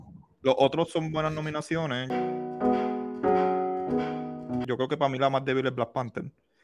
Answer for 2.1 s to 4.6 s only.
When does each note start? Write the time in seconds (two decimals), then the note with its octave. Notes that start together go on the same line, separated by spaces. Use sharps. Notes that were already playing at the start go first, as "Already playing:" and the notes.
Already playing: D#3 F#3 B3 F#4 B4
2.60 G#3 B3 F#4 B4
3.23 F#3 C#4 G#4
3.87 D#3 B3 G#4 B4
4.49 B2